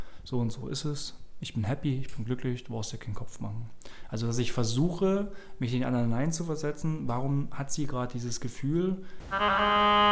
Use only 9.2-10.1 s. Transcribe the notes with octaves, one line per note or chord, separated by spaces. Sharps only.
G3
G#3
G3
G#3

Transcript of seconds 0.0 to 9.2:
So und so ist es ich bin happy, ich bin glücklich, du brauchst dir keinen Kopf machen. Also, dass ich versuche, mich in den anderen hineinzuversetzen, warum hat sie gerade dieses Gefühl